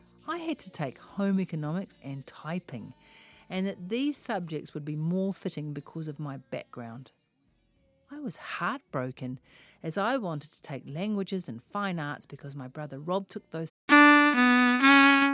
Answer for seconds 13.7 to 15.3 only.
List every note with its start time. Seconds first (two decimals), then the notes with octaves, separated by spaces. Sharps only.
13.89 D4
14.35 B3
14.82 C#4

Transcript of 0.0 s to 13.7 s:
I had to take home economics and typing, and that these subjects would be more fitting because of my background. I was heartbroken as I wanted to take languages and fine arts because my brother Rob took those